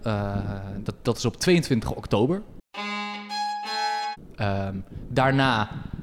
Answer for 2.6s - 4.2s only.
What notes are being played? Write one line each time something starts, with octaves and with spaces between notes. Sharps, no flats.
G#3
G#5
A3 G#5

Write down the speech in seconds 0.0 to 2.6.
Eh, dat, dat is op 22 oktober.